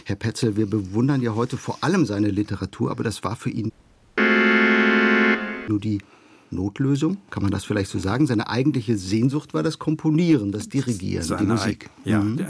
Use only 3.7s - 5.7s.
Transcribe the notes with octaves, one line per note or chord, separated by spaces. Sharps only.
G#3 A3 C4 F4 F#4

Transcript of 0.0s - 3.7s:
Herr Petzel, wir bewundern ja heute vor allem seine Literatur, aber das war für ihn